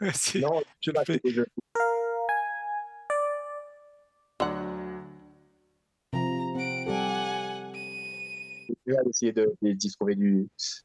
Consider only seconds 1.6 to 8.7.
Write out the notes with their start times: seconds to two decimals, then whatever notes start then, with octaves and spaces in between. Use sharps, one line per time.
1.75 A#4 F5
2.29 G#5
3.10 D5
4.40 D2 D3 F#3 F#5
6.13 C3 F3 A#5
6.55 C4 F#5 D7
6.86 G3 G4 A4 F#5 G#5
7.74 D#7